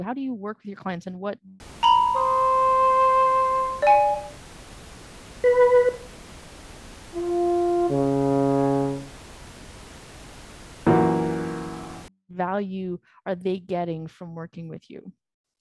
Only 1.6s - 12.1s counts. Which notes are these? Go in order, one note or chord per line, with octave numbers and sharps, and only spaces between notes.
A#5 B5
C5 D#6
D5 G#5
B4
F4
C#3
F#2 A#2 E3 A#3 E4 F#4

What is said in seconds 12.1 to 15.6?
value are they getting from working with you?